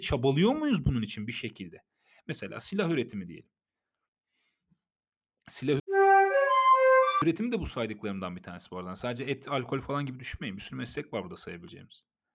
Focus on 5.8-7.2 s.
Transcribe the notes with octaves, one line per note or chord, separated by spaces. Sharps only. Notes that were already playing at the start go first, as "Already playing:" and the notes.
G4
C#5
C6
C5
D6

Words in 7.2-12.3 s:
üretimi de bu saydıklarımdan bir tanesi bu arada. Sadece et, alkol falan gibi düşünmeyin. Bir sürü meslek var burada sayabileceğimiz.